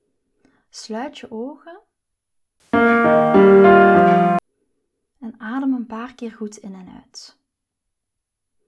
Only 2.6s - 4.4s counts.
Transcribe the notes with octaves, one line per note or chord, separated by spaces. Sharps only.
A#3
D#3
G3
F4
F3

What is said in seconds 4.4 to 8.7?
en adem een paar keer goed in en uit.